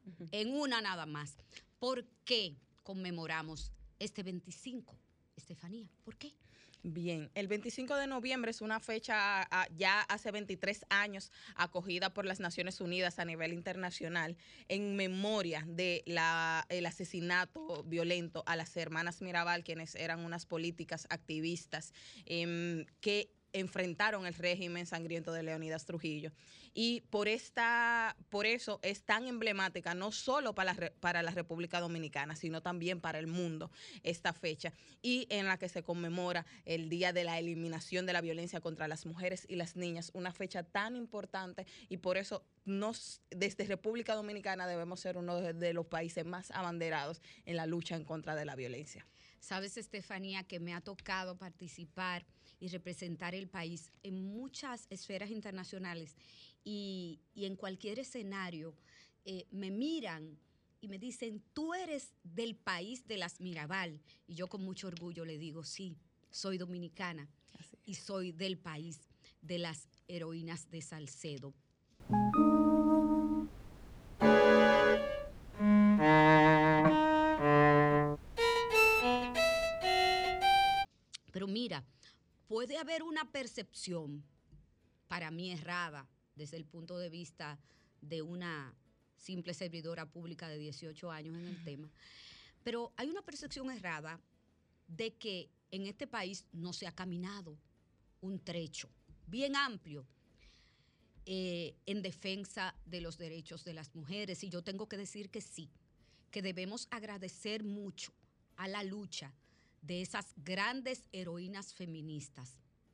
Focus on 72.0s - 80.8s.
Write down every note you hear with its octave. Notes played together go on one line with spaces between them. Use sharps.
B2 G#3 G#5
A3 D4 D#4 D#6
D2 G#4 B4 C#5 D5
G#3
D#3
D#4
D3
A#4 B5
A4 E6
B3
E5
F#4 F5
G5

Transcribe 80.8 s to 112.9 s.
Pero mira, puede haber una percepción, para mí errada, desde el punto de vista de una simple servidora pública de 18 años en el tema. Pero hay una percepción errada de que en este país no se ha caminado un trecho bien amplio eh, en defensa de los derechos de las mujeres. Y yo tengo que decir que sí, que debemos agradecer mucho a la lucha de esas grandes heroínas feministas,